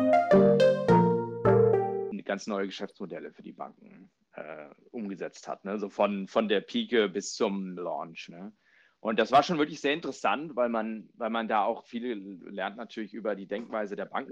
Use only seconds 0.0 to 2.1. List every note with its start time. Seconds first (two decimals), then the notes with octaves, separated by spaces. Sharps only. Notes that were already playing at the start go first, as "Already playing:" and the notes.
Already playing: A2 C4 D#5
0.13 F5
0.31 D3 G3 A#3 D5
0.60 C5
0.88 A#2 F3 A3 A#4
1.45 A#2 G3 A#3 A4
1.73 G4